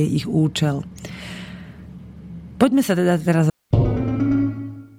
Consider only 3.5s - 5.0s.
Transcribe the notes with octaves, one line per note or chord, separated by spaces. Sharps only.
A2 A#3
B3
C4
C4
C#4
C#4